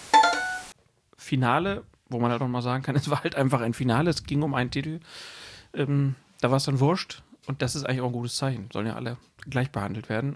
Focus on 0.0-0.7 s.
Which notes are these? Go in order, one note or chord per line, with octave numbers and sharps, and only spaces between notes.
A5
F5
F#5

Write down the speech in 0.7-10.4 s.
Finale, wo man halt auch mal sagen kann, es war halt einfach ein Finale, es ging um einen Titel ähm, da war es dann wurscht. Und das ist eigentlich auch ein gutes Zeichen. Sollen ja alle gleich behandelt werden.